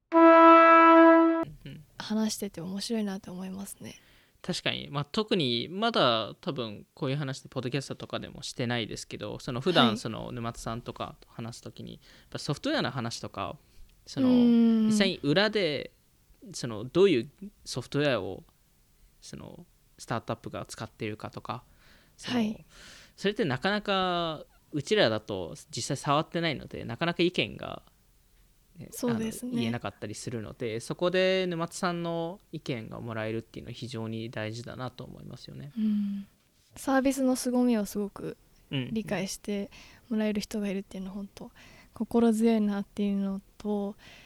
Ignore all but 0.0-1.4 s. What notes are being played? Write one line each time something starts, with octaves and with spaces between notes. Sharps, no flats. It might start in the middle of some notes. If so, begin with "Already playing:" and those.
E4